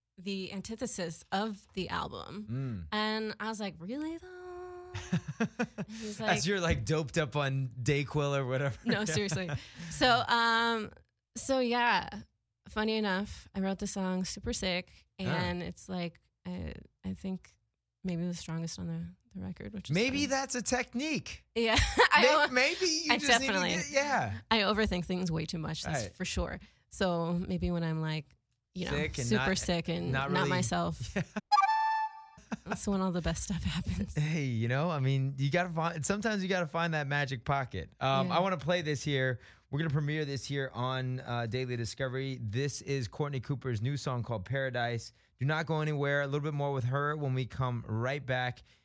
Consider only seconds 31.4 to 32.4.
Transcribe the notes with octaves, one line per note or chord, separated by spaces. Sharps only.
G#5
D6
G5
A5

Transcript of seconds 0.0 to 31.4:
the antithesis of the album. Mm. And I was like, Really though? He's like, As you're like doped up on Dayquil or whatever. No, seriously. so, um, so yeah. Funny enough, I wrote the song super sick, and it's like I, I think maybe the strongest on the, the record, which is Maybe funny. that's a technique. yeah. Maybe, I, maybe you I just need to definitely- get- yeah. I overthink things way too much, that's Right. for sure. So maybe when I'm like, you know, Sick super not- sick and not not, really- myself,